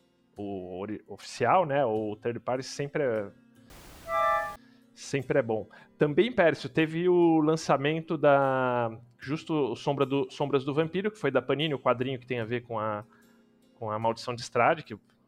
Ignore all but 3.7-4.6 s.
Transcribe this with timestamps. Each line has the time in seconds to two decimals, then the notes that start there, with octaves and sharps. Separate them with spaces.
4.05 E5
4.09 D6
4.13 G#5
4.17 D#5
4.21 A5